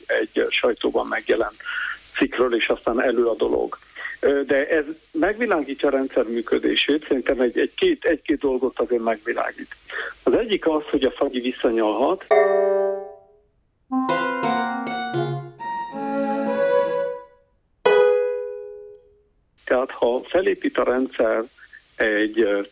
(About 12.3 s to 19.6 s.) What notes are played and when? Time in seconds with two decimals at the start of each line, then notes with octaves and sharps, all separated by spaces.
12.31 G3 G#4 E5 F#5
13.92 C4
14.09 B4 C5 F5
14.43 A#3 F#5
14.87 F#5
15.13 C#3 F4
15.60 A#5
15.92 A3 C#4
16.49 B4 C#5
17.85 G#4 B4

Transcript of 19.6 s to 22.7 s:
tehát ha felépít a rendszer egy